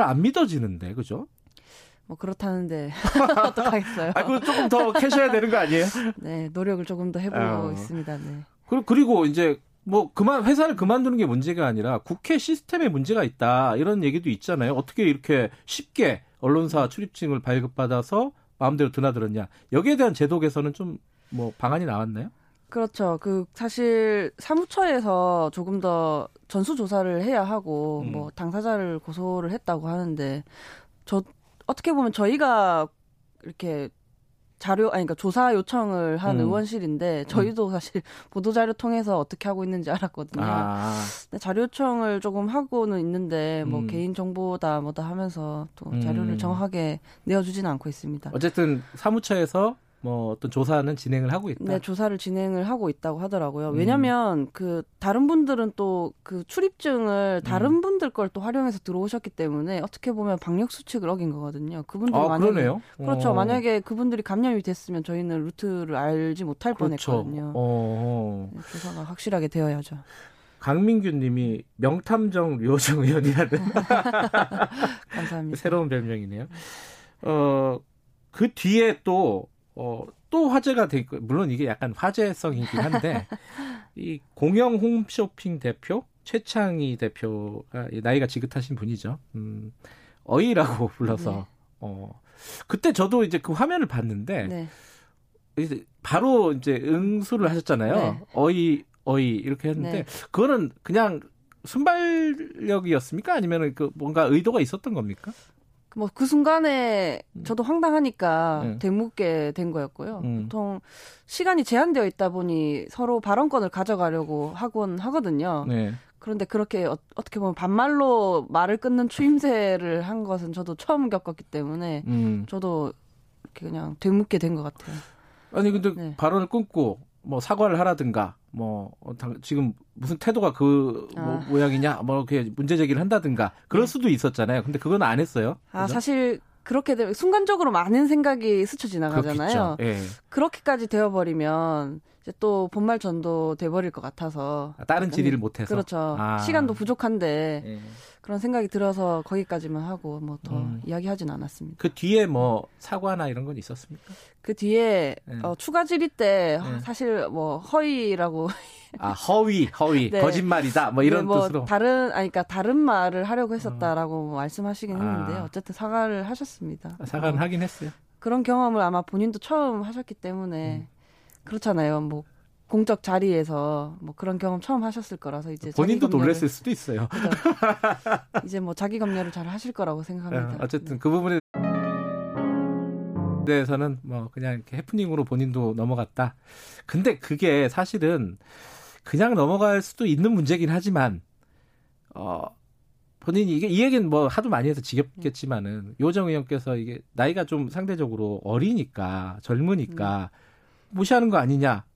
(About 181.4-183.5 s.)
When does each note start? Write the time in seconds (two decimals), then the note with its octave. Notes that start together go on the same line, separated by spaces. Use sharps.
181.54 F2 C3 F3 G#3 C#4 E5
181.64 D#5
181.75 D5
181.83 D#5
182.35 C3 F3 G#3 C#4
183.15 G2 D3 F3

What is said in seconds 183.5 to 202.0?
대해서는 뭐 그냥 이렇게 해프닝으로 본인도 넘어갔다. 근데 그게 사실은 그냥 넘어갈 수도 있는 문제긴 하지만 어 본인이 이게 이 얘기는 뭐 하도 많이 해서 지겹겠지만은 요정 의원께서 이게 나이가 좀 상대적으로 어리니까 젊으니까 무시하는 거 아니냐